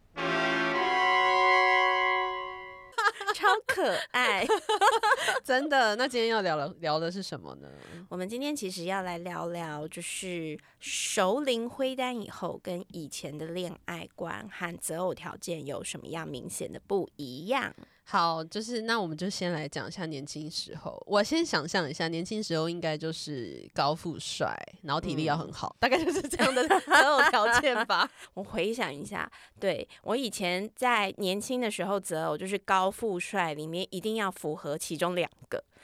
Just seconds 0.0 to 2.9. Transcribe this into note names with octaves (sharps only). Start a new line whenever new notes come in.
E3 A3 C#4 F4 G4
F#4 C#5 B5 C6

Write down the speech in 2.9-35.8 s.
超可爱，真的。那今天要聊聊聊的是什么呢？我们今天其实要来聊聊，就是熟龄灰单以后跟以前的恋爱观和择偶条件有什么样明显的不一样。好，就是那我们就先来讲一下年轻时候。我先想象一下，年轻时候应该就是高富帅，然后体力要很好，大概就是这样的择偶条件吧。我回想一下，对我以前在年轻的时候择偶，就是高富帅里面一定要符合其中两个，